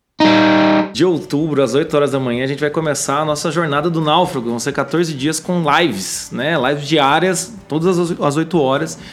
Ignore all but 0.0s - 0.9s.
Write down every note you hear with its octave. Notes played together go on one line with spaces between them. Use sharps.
G3 D#4